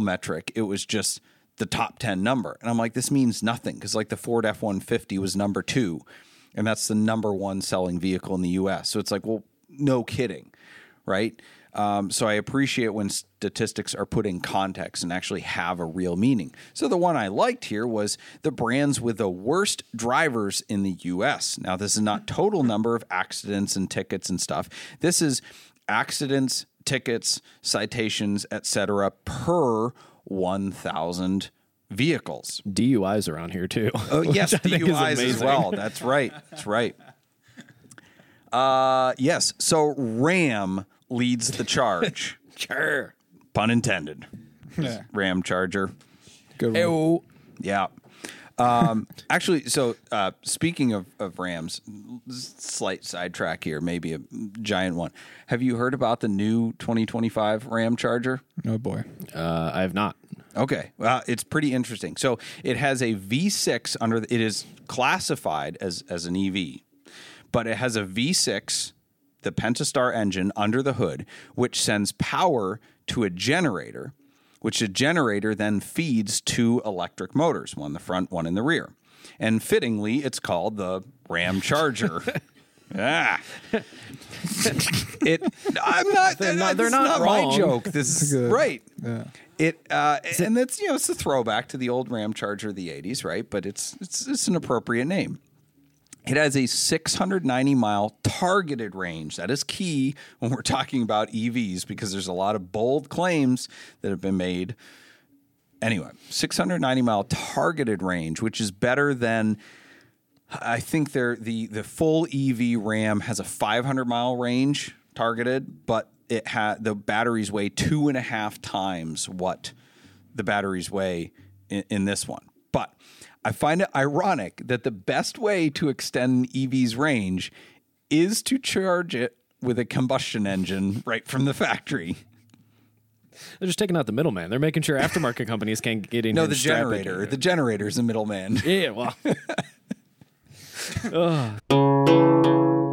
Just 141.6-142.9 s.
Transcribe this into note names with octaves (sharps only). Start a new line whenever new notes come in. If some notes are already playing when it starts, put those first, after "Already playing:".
C#3
E3 A3
C#3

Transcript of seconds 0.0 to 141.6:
metric. It was just the top 10 number. And I'm like, this means nothing because like the Ford F 150 was number two, and that's the number one selling vehicle in the US. So it's like, well, no kidding. Right. Um, so I appreciate when statistics are put in context and actually have a real meaning. So the one I liked here was the brands with the worst drivers in the US. Now, this is not total number of accidents and tickets and stuff. This is accidents, tickets, citations, etc. per 1,000 vehicles. DUIs around here too. Oh yes, which I think is DUIs as well. That's right. That's right. Uh, yes. So Ram leads the charge. Sure. Pun intended. Yeah. Ram Charger. Good one. Yeah. Um, actually, so uh, speaking of, of Rams, slight sidetrack here, maybe a giant one. Have you heard about the new 2025 Ram Charger? Oh boy. Uh, I have not. Okay, well, it's pretty interesting. So it has a V6 under. The, it is classified as as an EV, but it has a V6, the Pentastar engine under the hood, which sends power to a generator, which a generator then feeds two electric motors, one in the front, one in the rear, and fittingly, it's called the Ram Charger. Ah. it. I'm not. They're not- they're is not my joke. This is good- right. Yeah. It uh, and that's you know it's a throwback to the old Ram Charger of the '80s, right? But it's it's it's an appropriate name. It has a 690 mile targeted range. That is key when we're talking about EVs because there's a lot of bold claims that have been made. Anyway, 690 mile targeted range, which is better than I think the the full EV Ram has a 500 mile range targeted, but it had the batteries weigh two and a half times what the batteries weigh in, in this one. But I find it ironic that the best way to extend an EV's range is to charge it with a combustion engine right from the factory. They're just taking out the middleman. They're making sure aftermarket companies can't get in. No, the generator. The generator. is The middleman. Yeah, well. Ugh.